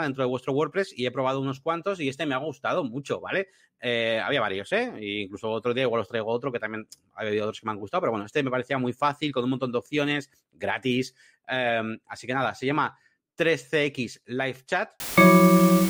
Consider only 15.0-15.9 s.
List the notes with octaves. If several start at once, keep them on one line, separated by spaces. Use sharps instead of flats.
F3 F#3 E4 C#5 D6 C#7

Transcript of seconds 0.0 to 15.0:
dentro de vuestro WordPress. Y he probado unos cuantos y este me ha gustado mucho, ¿vale? había varios, ¿eh? E incluso otro día igual os traigo otro que también ha habido otros que me han gustado, pero bueno, este me parecía muy fácil, con un montón de opciones, gratis. así que nada, se llama 3CX Live Chat,